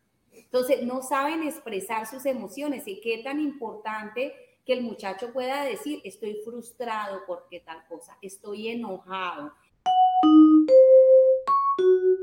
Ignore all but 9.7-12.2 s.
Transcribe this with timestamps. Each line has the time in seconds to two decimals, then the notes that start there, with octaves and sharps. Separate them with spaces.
9.86 F#5
10.23 D#4
10.68 C5
11.48 C#6
11.79 F#4